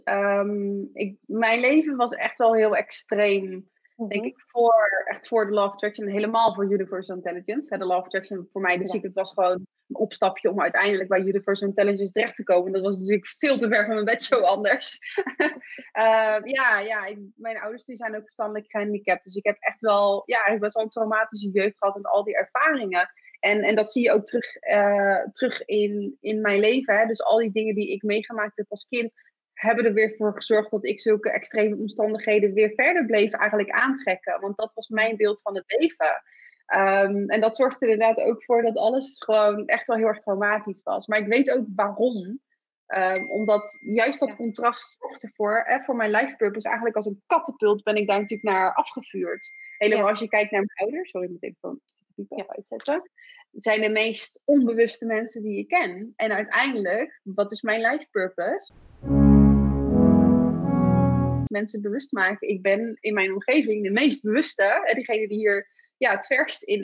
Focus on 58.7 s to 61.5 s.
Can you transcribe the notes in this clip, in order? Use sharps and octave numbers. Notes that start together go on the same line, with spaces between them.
C#2 C#3 G#3 C#4
F#2 E3 G#3 B3
E2 B2 F#3 C#4